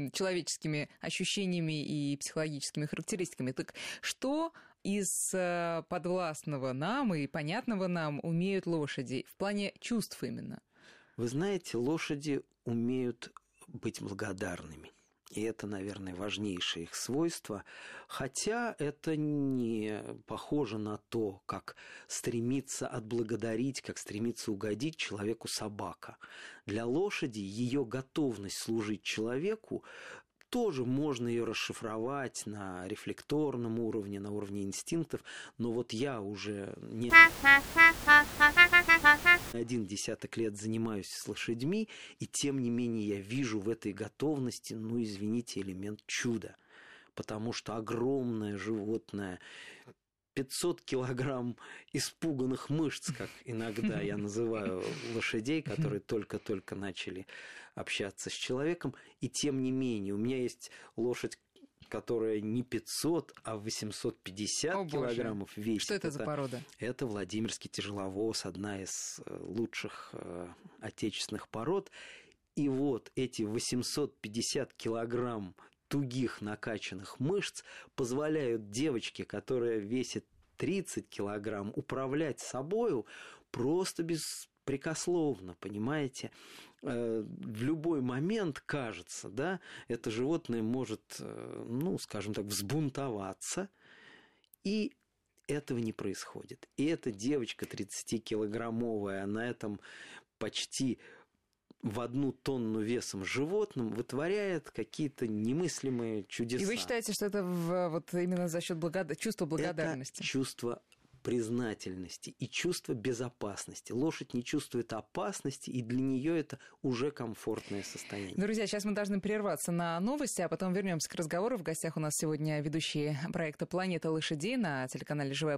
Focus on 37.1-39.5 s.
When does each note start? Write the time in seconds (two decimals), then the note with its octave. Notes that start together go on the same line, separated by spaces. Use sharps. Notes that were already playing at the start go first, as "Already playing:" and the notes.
37.13 E4
37.45 C#4
37.77 E4
38.08 D4
38.41 D4
38.57 F4
38.73 F4
38.89 E4
39.05 D4
39.26 F4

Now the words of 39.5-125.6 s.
один десяток лет занимаюсь с лошадьми, и тем не менее я вижу в этой готовности, ну, извините, элемент чуда потому что огромное животное 500 килограмм испуганных мышц, как иногда я называю лошадей, которые только-только начали общаться с человеком. И тем не менее, у меня есть лошадь, которая не 500, а 850 О, килограммов весит. Что это, это за порода? Это Владимирский тяжеловоз, одна из э, лучших э, отечественных пород. И вот эти 850 килограмм тугих накачанных мышц позволяют девочке, которая весит 30 килограмм, управлять собою просто без прикословно, понимаете, э, в любой момент кажется, да, это животное может, э, ну, скажем так, взбунтоваться, и этого не происходит. И эта девочка 30-килограммовая, на этом почти в одну тонну весом животным вытворяет какие-то немыслимые чудеса. И вы считаете, что это в, вот именно за счет благод... чувства благодарности? Это чувство признательности и чувство безопасности. Лошадь не чувствует опасности, и для нее это уже комфортное состояние. Друзья, сейчас мы должны прерваться на новости, а потом вернемся к разговору. В гостях у нас сегодня ведущие проекта «Планета лошадей» на телеканале «Живая